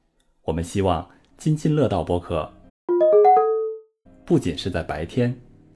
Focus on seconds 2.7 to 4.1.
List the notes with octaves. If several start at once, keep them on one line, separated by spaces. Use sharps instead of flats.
F4
D#5
G#4
F#5
A4